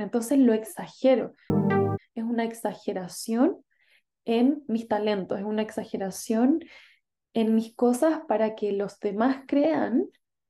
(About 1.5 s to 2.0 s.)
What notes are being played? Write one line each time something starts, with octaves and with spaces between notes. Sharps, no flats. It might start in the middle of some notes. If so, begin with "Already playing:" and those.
Already playing: G#2 D#3 G3 A#3 A4
G4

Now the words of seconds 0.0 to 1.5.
Entonces lo exagero,